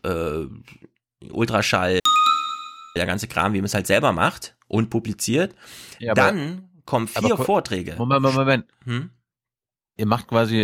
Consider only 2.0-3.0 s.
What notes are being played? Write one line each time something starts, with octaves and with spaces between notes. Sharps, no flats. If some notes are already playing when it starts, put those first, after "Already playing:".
D#6
D#7
E6